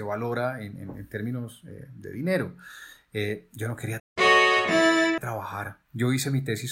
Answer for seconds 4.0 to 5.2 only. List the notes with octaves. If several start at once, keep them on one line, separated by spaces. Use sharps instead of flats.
F#4 A4 C#5 D#5
E4 A6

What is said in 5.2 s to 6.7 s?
trabajar. Yo hice mi tesis